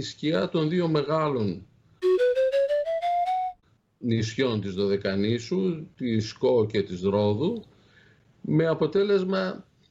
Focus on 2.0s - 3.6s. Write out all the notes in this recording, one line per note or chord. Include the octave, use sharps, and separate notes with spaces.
F#4
B4
C5
C#5
D5
E5
F5
F#5